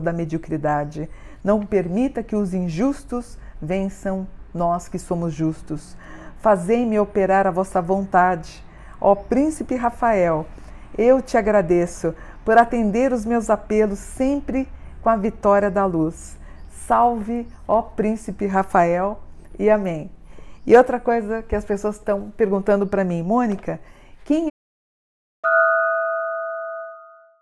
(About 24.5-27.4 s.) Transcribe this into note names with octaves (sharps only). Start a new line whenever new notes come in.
E5 D#6 F6 F#6